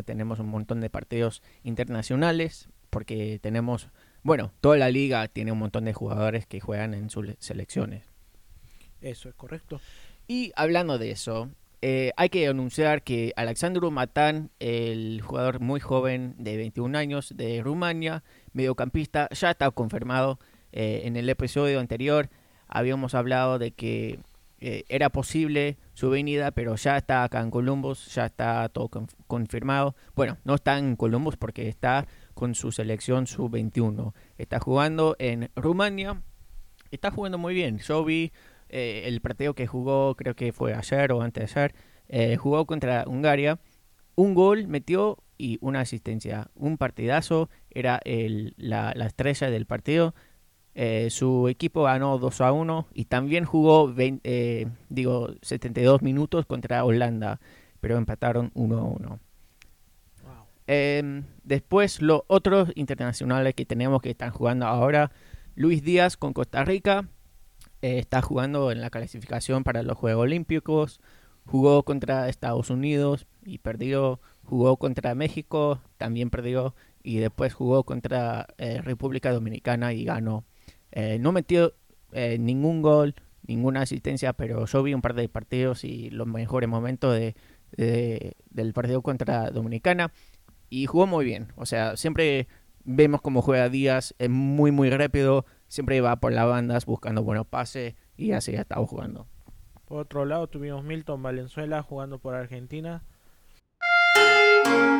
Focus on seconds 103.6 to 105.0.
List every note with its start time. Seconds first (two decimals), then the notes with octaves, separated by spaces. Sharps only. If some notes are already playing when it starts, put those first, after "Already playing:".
103.83 F5
104.15 G#4 A4
104.65 A#3 C#4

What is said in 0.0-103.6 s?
tenemos un montón de partidos internacionales, porque tenemos, bueno, toda la liga tiene un montón de jugadores que juegan en sus selecciones. Eso es correcto. Y hablando de eso, eh, hay que anunciar que Alexandru Matan, el jugador muy joven de 21 años de Rumania, mediocampista, ya está confirmado. Eh, en el episodio anterior habíamos hablado de que eh, era posible su venida, pero ya está acá en Columbus, ya está todo conf- confirmado. Bueno, no está en Columbus porque está con su selección sub-21. Está jugando en Rumania está jugando muy bien. Yo vi eh, el partido que jugó, creo que fue ayer o antes de ayer, eh, jugó contra Hungaria. Un gol metió y una asistencia. Un partidazo, era el, la, la estrella del partido. Eh, su equipo ganó 2 a 1 y también jugó 20, eh, digo, 72 minutos contra Holanda, pero empataron 1 a 1. Wow. Eh, después, los otros internacionales que tenemos que están jugando ahora, Luis Díaz con Costa Rica, eh, está jugando en la clasificación para los Juegos Olímpicos, jugó contra Estados Unidos y perdió, jugó contra México, también perdió, y después jugó contra eh, República Dominicana y ganó. Eh, no metió ningún gol, ninguna asistencia, pero yo vi un par de partidos y los mejores momentos de- del partido contra Dominicana y jugó muy bien. O sea, siempre vemos cómo juega Díaz, es muy muy rápido, siempre va por las bandas buscando buenos pases y así ha estado jugando. Por otro lado, tuvimos Milton Valenzuela jugando por Argentina.